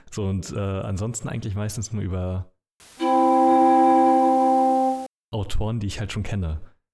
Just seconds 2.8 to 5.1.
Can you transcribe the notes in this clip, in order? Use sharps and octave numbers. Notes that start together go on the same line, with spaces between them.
C4 E4